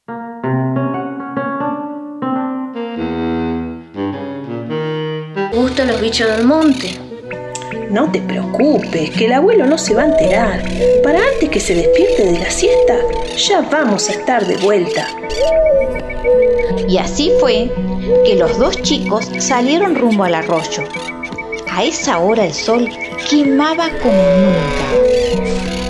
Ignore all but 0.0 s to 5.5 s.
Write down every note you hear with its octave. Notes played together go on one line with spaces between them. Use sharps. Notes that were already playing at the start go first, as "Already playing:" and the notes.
A#3
C3
C#4
F#5
C#4
C#4
D4
C4
D4
A#3
E2
G2
C#3
A#2
D#3
G3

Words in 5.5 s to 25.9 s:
gusto a los bichos del monte. No te preocupes, que el abuelo no se va a enterar. Para antes que se despierte de la siesta, ya vamos a estar de vuelta. Y así fue que los dos chicos salieron rumbo al arroyo. A esa hora el sol quemaba como nunca.